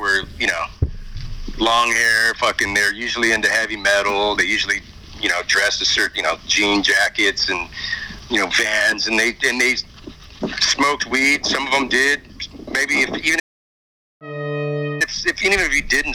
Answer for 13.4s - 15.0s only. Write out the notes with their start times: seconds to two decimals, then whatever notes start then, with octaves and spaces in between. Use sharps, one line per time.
14.23 D3 D#5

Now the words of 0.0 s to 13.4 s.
were you know long hair, fucking. They're usually into heavy metal. They usually you know dressed a certain you know jean jackets and you know vans, and they and they smoked weed. Some of them did maybe if, even